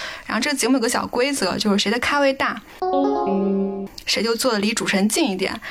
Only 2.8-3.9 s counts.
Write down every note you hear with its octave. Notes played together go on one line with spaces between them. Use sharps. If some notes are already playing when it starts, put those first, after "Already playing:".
F#4
C#4
G#4
F4
G3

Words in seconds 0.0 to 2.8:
然后这个节目有个小规则，就是谁的咖位大，